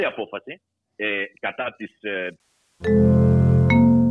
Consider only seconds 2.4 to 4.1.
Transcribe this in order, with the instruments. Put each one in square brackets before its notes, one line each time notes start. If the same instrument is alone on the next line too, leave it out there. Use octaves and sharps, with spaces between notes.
[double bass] F2 C3 [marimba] G#3 A4
[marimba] A#3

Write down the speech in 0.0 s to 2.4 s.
απόφαση ε, κατά της ε,